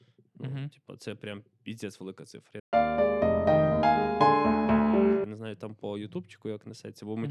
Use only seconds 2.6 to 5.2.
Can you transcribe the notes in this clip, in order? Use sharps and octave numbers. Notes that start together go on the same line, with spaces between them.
D#2 D5 F5
G#3 D5
F1 D#5
D#3 D#5 G5
D#2
F5 G#5
G#3
D3 G#5 C6
D2
D2
G3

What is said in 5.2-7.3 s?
Я не знаю там по Ютубчику, як несеться, бо ми Мгм.